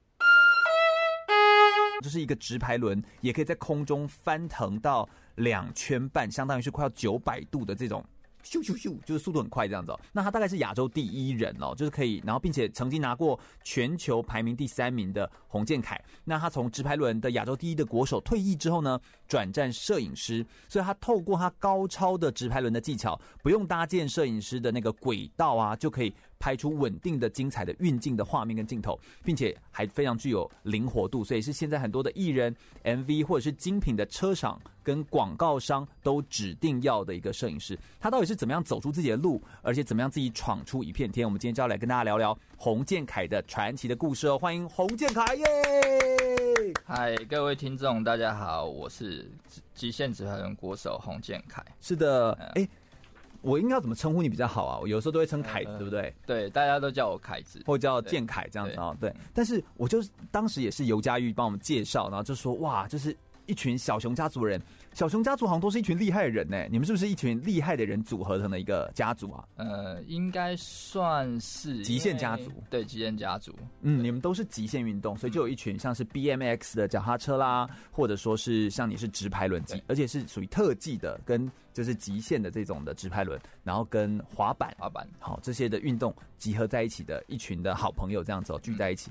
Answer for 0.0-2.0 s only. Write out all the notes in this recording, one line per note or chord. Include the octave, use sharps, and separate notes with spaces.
F6
E5
G#4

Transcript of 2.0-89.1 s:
就是一个直排轮也可以在空中翻腾到两圈半，相当于是快要九百度的这种。咻咻咻，就是速度很快这样子哦。那他大概是亚洲第一人哦，就是可以，然后并且曾经拿过全球排名第三名的洪建凯。那他从直排轮的亚洲第一的国手退役之后呢，转战摄影师，所以他透过他高超的直排轮的技巧，不用搭建摄影师的那个轨道啊，就可以。拍出稳定的、精彩的运镜的画面跟镜头，并且还非常具有灵活度，所以是现在很多的艺人 MV 或者是精品的车厂跟广告商都指定要的一个摄影师。他到底是怎么样走出自己的路，而且怎么样自己闯出一片天？我们今天就要来跟大家聊聊洪建凯的传奇的故事哦！欢迎洪建凯耶！嗨，各位听众，大家好，我是极限指挥人国手洪建凯。是的，哎、欸。我应该要怎么称呼你比较好啊？我有时候都会称凯子，对不对？对，大家都叫我凯子，或叫建凯这样子啊。对，但是我就当时也是尤佳玉帮我们介绍，然后就说哇，就是。一群小熊家族人，小熊家族好像都是一群厉害的人呢。你们是不是一群厉害的人组合成的一个家族啊？呃，应该算是极限家族。对，极限家族。嗯，你们都是极限运动，所以就有一群像是 BMX 的脚踏车啦，或者说是像你是直排轮机，而且是属于特技的，跟就是极限的这种的直排轮，然后跟滑板、滑板，好这些的运动集合在一起的一群的好朋友，这样子聚在一起。